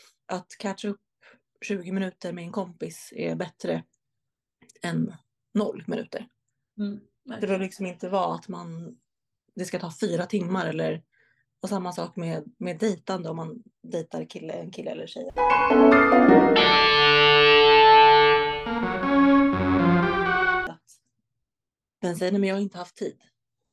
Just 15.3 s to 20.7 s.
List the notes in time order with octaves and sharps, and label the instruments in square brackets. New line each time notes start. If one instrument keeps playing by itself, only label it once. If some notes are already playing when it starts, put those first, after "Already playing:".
[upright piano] B4 G#5 B5
G#5 C6 C#6 F#6 C#7 E7
B3 C#4 A4 E5
D6 D#6 F6 A6 C7
B3 C#4 F4 F5
F#3 F#4 G4 A#4 D#5 F#5
[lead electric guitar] A4 D5
[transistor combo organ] A#3
F#3
C#4
F#2
F3
G4
F#4